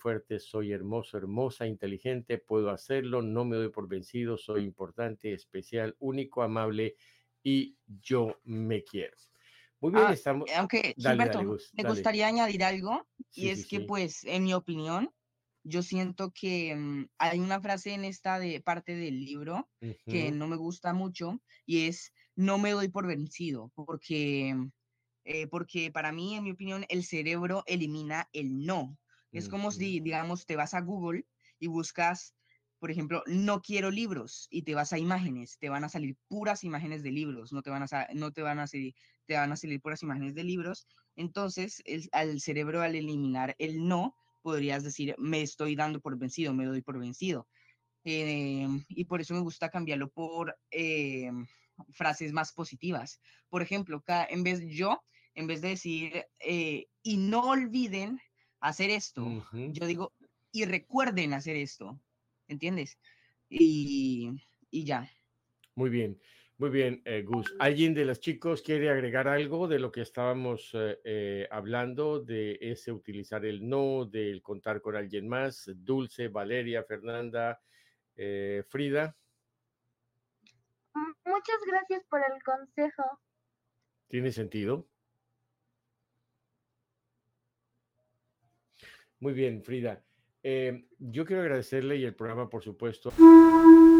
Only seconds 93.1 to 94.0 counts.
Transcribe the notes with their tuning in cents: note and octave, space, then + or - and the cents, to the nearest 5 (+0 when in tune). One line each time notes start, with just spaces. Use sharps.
E4 -10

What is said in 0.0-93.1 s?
fuerte, soy hermoso, hermosa, inteligente, puedo hacerlo, no me doy por vencido, soy importante, especial, único, amable y yo me quiero. Muy bien, ah, estamos... Aunque, Gilberto, me gustaría añadir algo, y es que pues, en mi opinión, yo siento que mm, hay una frase en esta de parte del libro que no me gusta mucho, y es, no me doy por vencido, porque eh, porque para mí, en mi opinión, el cerebro elimina el no. Es como si, digamos, te vas a Google y buscas, por ejemplo, no quiero libros y te vas a imágenes, te van a salir puras imágenes de libros, no te van a, no te van a salir, te van a salir puras imágenes de libros. Entonces, el, al cerebro al eliminar el no, podrías decir, me estoy dando por vencido, me doy por vencido. Eh, y por eso me gusta cambiarlo por eh, frases más positivas. Por ejemplo, en vez yo, en vez de decir, eh, y no olviden hacer esto, yo digo, y recuerden hacer esto, ¿entiendes? Y, y ya. Muy bien. Muy bien, eh, Gus. ¿Alguien de los chicos quiere agregar algo de lo que estábamos eh, eh, hablando, de ese utilizar el no, del contar con alguien más? Dulce, Valeria, Fernanda, Frida. Muchas gracias por el consejo. ¿Tiene sentido? Muy bien, Frida. Eh, yo quiero agradecerle y el programa, por supuesto,